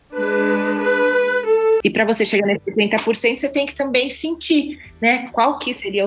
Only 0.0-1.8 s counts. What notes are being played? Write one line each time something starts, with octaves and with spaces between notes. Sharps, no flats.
G#3 D4 B4
B4
A4